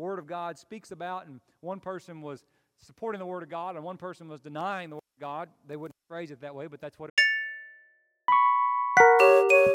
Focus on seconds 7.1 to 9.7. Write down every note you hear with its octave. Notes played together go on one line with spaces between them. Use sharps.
A6 C#7 F7
B5 C#6
A#4 F#5 B6
G4 C#5 E7
C#5 D#7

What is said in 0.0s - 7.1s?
Word of God speaks about, and one person was supporting the Word of God, and one person was denying the Word of God. They wouldn't phrase it that way, but that's what